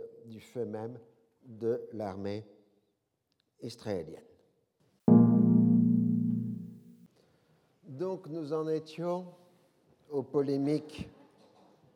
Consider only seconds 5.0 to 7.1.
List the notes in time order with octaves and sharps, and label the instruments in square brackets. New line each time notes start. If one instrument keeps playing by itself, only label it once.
[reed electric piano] A#2 F3 G#3 A#3